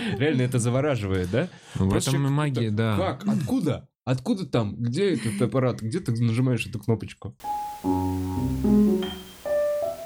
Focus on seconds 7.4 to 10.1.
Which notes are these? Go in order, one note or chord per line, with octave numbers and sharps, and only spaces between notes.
G#5
F#2
C2
G#3
F#3
G7
D5
E5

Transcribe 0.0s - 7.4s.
Реально это завораживает, да? В Просто этом и магия, да. Как? Откуда? Откуда там? Где этот аппарат? Где ты нажимаешь эту кнопочку?